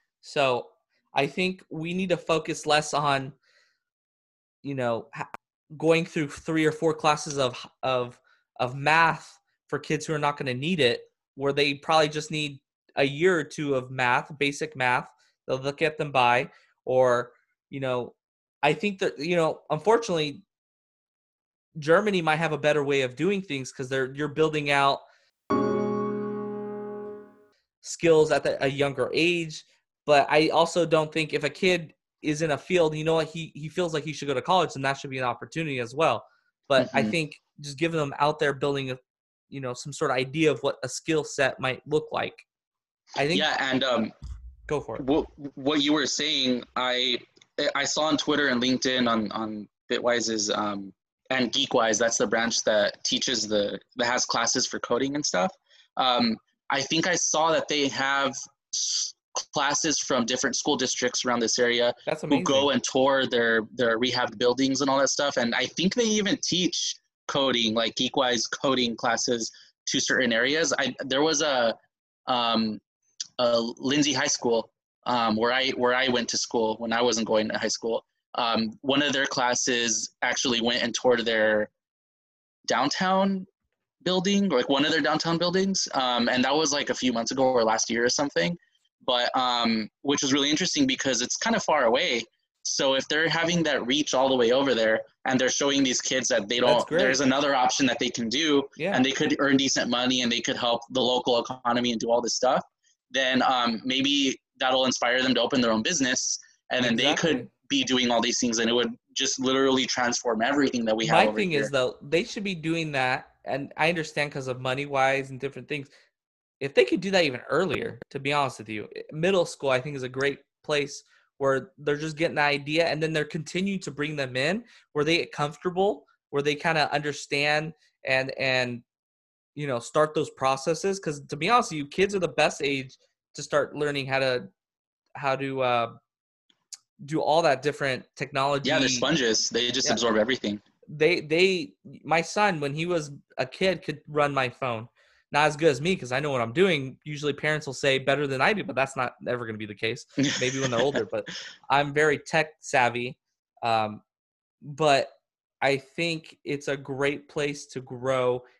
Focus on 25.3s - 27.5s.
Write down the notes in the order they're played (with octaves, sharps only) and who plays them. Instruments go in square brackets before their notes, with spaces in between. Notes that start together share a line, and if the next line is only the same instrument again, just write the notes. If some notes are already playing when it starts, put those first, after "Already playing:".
[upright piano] B2 G#3 C#4 C#6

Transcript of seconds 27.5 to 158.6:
skills at the, a younger age. But I also don't think if a kid is in a field, you know what, he he feels like he should go to college, and that should be an opportunity as well. But I Mhm. think just giving them out there building a you know some sort of idea of what a skill set might look like. I think Yeah, and um, go for it. what what you were saying, I I saw on Twitter and LinkedIn on on Bitwise's um, and Geekwise. That's the branch that teaches the that has classes for coding and stuff. Um, I think I saw that they have s- classes from different school districts around this area That's who go and tour their their rehab buildings and all that stuff. And I think they even teach coding, like Geekwise coding classes to certain areas. I there was a um, a Lindsay High School um, where I where I went to school when I wasn't going to high school. Um, one of their classes actually went and toured their downtown building, like one of their downtown buildings, um, and that was like a few months ago or last year or something. But um, which was really interesting because it's kind of far away. So if they're having that reach all the way over there, and they're showing these kids that they don't, there's another option that they can do, Yeah. and they could earn decent money and they could help the local economy and do all this stuff. Then um, maybe that'll inspire them to open their own business, and then they could be doing all these things, and it would just literally transform everything that we have. My thing here. is though, they should be doing that, and I understand because of money wise and different things. If they could do that even earlier, to be honest with you, middle school I think is a great place where they're just getting the idea, and then they're continuing to bring them in where they get comfortable, where they kind of understand and and you know start those processes. Because to be honest with you, kids are the best age to start learning how to how to uh, do all that different technology. yeah, they're sponges. They just Yeah. absorb everything. they they my son when he was a kid could run my phone not as good as me because i know what i'm doing usually parents will say better than i do but that's not ever going to be the case maybe when they're older but i'm very tech savvy um, but i think it's a great place to grow